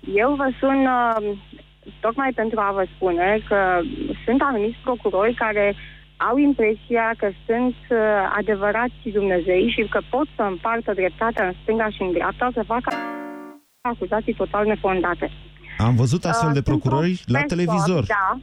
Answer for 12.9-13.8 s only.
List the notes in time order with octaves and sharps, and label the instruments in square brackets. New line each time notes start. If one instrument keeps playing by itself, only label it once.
[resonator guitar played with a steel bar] F#3 A#3 D4 F5